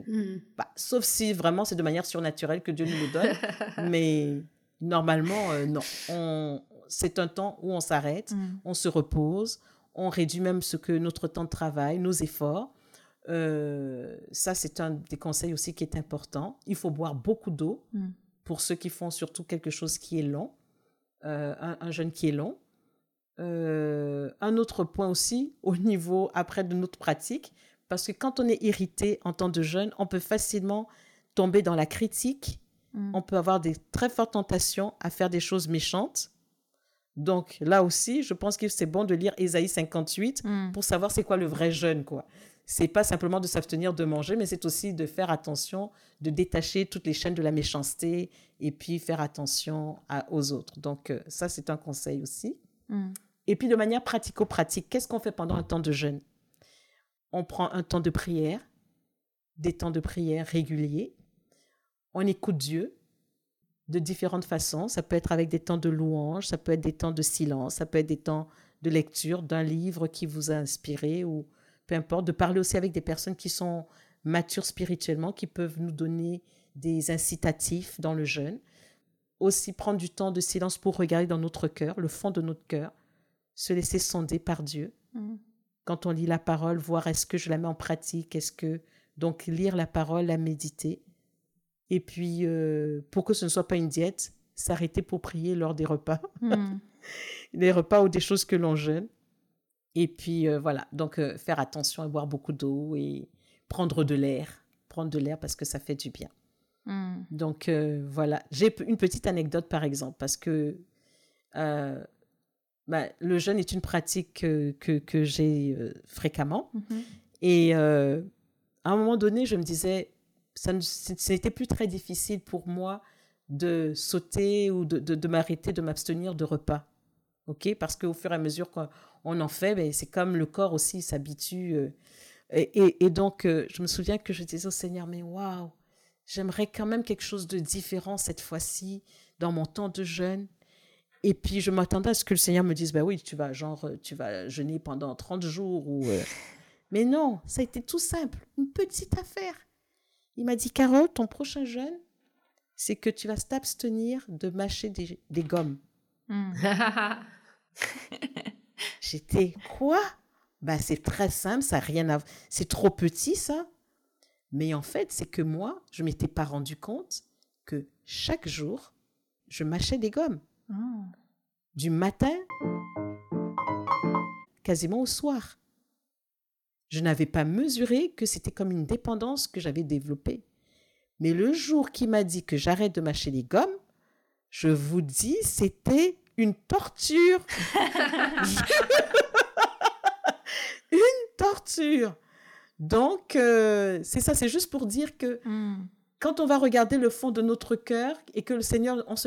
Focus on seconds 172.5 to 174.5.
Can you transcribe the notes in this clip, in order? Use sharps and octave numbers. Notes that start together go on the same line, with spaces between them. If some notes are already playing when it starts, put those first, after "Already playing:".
Already playing: C6
F3 A3 D4
G#2
F3 A3 D4
C6
G#2 B5
C#6
C6
F3 A3 D4
C6